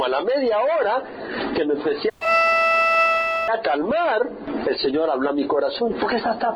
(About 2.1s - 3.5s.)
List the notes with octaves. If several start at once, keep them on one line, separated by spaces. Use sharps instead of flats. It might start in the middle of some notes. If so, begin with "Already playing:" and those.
E5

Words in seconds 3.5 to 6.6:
a calmar, el Señor habló a mi corazón. ¿Por qué tan